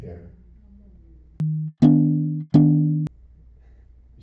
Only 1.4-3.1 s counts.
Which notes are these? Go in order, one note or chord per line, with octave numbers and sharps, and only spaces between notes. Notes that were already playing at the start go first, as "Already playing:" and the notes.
Already playing: D#3
D#3 B3 D4
D#3 B3 D4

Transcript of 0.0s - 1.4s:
care.